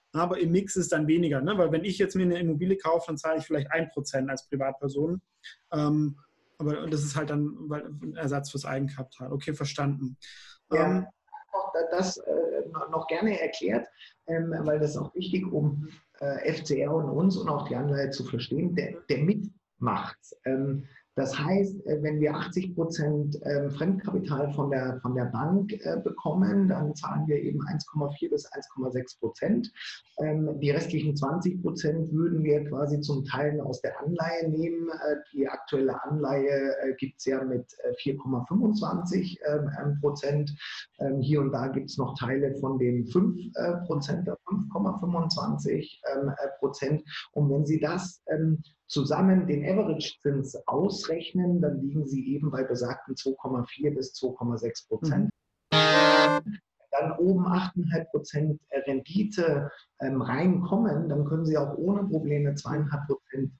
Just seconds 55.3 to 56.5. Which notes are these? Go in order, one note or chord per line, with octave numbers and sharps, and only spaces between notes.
D#3 G#4
D4 C5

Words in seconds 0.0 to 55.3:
aber im Mix ist dann weniger. Ne? Weil wenn ich jetzt mir eine Immobilie kaufe, dann zahle ich vielleicht ein Prozent als Privatperson. Ähm, aber das ist halt dann ein Ersatz fürs Eigenkapital. Okay, verstanden. Ja, ähm, das äh, noch gerne erklärt, ähm, weil das ist auch wichtig, um äh, FCR und uns und auch die Anleihe zu verstehen. Der, der mitmacht. Ähm, das heißt, äh, wenn wir 80 Prozent ähm, Fremdkapital von der, von der Bank äh, bekommen, dann zahlen wir eben 1,4 bis 1,6 Prozent. Ähm, die restlichen 20 Prozent würden wir quasi zum Teil aus der Anleihe nehmen. Äh, die aktuelle Anleihe gibt es ja mit 4,25 ähm, Prozent. Hier und da gibt es noch Teile von den 5 Prozent, 5,25 Prozent. Und wenn Sie das zusammen den Average-Zins ausrechnen, dann liegen sie eben bei besagten 2,4 bis 2,6 Prozent.